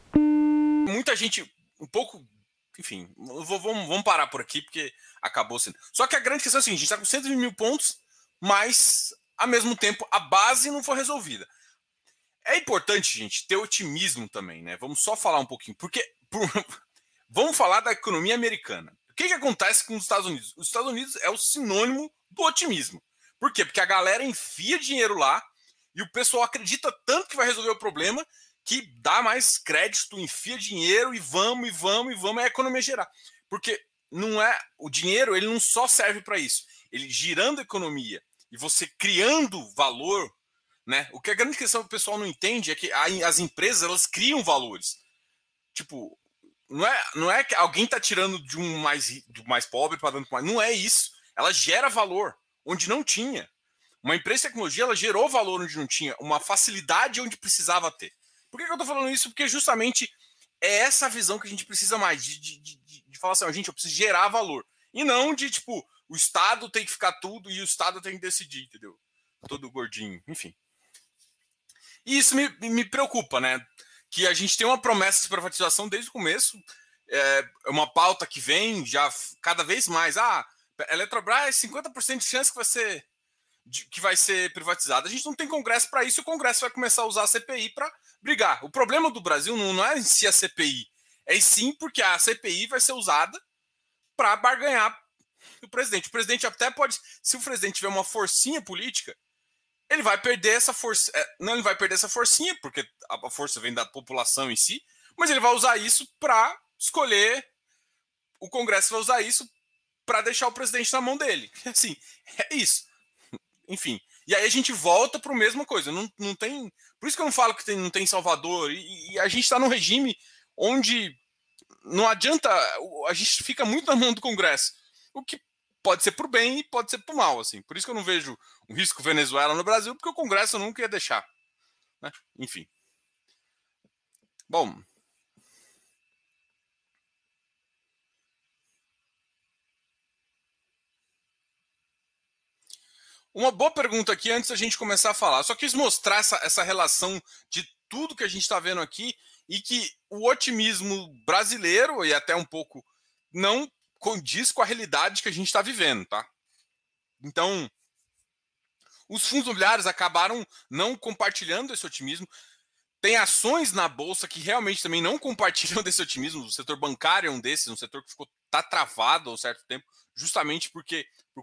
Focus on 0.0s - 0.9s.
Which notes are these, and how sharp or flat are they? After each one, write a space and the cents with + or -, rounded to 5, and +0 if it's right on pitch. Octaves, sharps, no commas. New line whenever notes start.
D4 +40